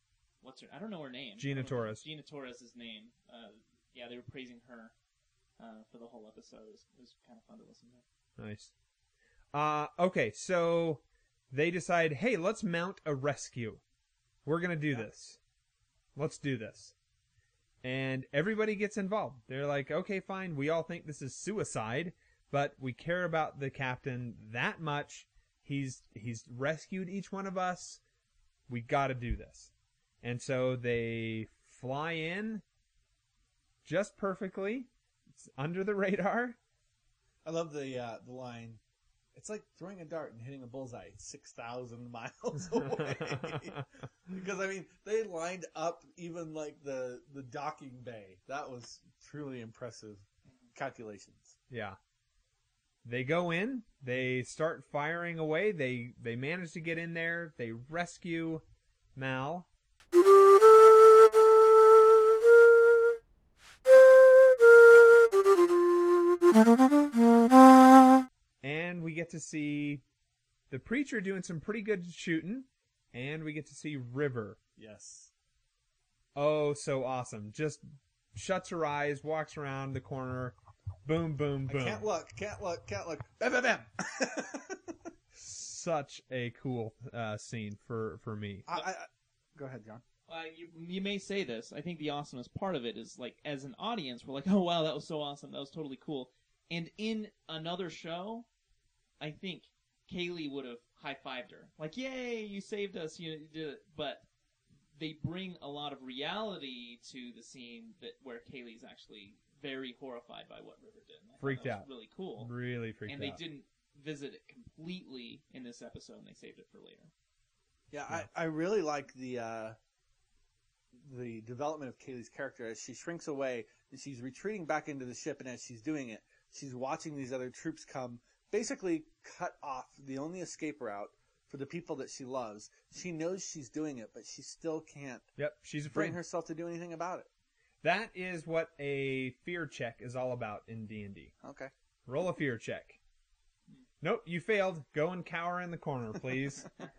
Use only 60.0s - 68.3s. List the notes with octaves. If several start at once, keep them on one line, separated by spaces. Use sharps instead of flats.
F4
G4
A4
A4
A#4
C5
A#4
G4
G4
F4
F4
F4
A3
A#3
C4
D4
A#3
C4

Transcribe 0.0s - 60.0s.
what's her? I don't know her name. Gina don't know- Torres. Gina Torres' name. Uh, yeah, they were praising her uh, for the whole episode. It was, it was kind of fun to listen to. Nice. Uh, okay, so they decide, hey, let's mount a rescue. We're gonna do this. Let's do this. And everybody gets involved. They're like, okay, fine, we all think this is suicide, but we care about the captain that much. He's, he's rescued each one of us. We gotta do this. And so they fly in just perfectly. It's under the radar. I love the, uh, the line, it's like throwing a dart and hitting a bullseye 6,000 miles away. because I mean, they lined up even like the, the docking bay. That was truly impressive calculations. Yeah. they go in, they start firing away. They they manage to get in there. They rescue Mal,